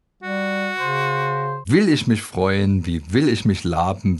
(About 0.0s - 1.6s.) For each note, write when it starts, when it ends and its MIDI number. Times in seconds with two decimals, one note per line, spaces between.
0.23 0.71 55
0.23 1.59 66
0.79 1.61 49
0.79 1.60 72